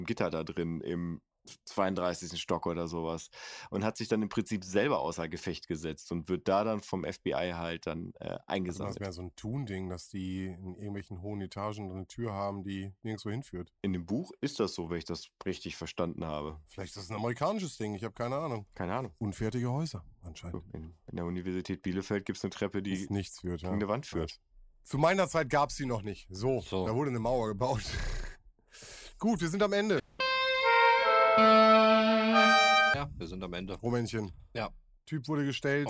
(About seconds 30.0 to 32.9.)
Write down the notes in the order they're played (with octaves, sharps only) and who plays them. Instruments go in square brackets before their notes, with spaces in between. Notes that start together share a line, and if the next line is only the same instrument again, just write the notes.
[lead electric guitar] C5
[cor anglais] A#4
[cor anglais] A4 [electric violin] E5
[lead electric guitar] A3
[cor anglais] D#5 [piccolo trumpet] G5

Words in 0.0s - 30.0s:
Gitter da drin im 32. Stock oder sowas und hat sich dann im Prinzip selber außer Gefecht gesetzt und wird da dann vom FBI halt dann äh, Also das eingesammelt. wäre so ein Tun-Ding, dass die in irgendwelchen hohen Etagen eine Tür haben, die nirgendwo hinführt. In dem Buch ist das so, wenn ich das richtig verstanden habe. Vielleicht ist das ein amerikanisches Ding, ich habe keine Ahnung. Keine Ahnung. Unfertige Häuser, anscheinend. In, in der Universität Bielefeld gibt es eine Treppe, die nichts führt. Ja. gegen eine Wand führt. Zu meiner Zeit gab es sie noch nicht. So, So. da wurde eine Mauer gebaut. Gut, wir sind am Ende.